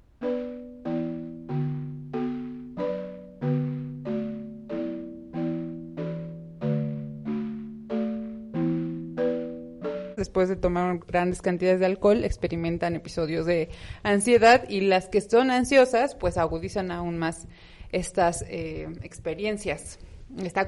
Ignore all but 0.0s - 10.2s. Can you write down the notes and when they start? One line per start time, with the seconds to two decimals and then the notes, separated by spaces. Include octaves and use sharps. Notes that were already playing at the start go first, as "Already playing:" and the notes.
0.21 B3 D4 B4 D5
0.85 E3 B3 E4 D5
1.49 D3 B3 F#4
2.13 B3 F#4 A4
2.77 F#3 D4 B4 D5
3.41 D3 B3 F#4 B4
4.05 A3 F#4 D5
4.70 F#3 B3 E4 A4 D5
5.33 E3 B3 E4 D5
5.97 E3 D4 F#4 A4 D5
6.61 D3 A3 F#4 B4 D5
7.25 A3 D4 F#4
7.90 A3 F#4 A4 D5
8.54 E3 B3 E4
9.17 B3 E4 B4 D5
9.81 F#3 D4 A4 D5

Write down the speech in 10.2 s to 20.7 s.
después de tomar grandes cantidades de alcohol, experimentan episodios de ansiedad y las que son ansiosas, pues agudizan aún más estas eh, experiencias. Está